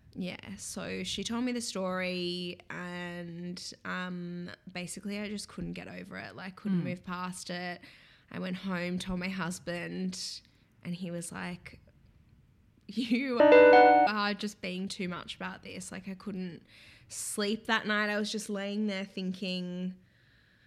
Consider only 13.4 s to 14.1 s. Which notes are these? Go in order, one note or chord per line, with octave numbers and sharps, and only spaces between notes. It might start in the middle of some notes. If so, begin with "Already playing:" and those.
Already playing: D4 D#4
B4
F#5